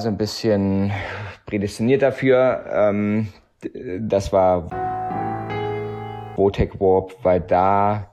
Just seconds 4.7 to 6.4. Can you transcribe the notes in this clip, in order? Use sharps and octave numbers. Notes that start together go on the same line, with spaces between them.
A1 F#4
A2 E3 G4
A1 G#4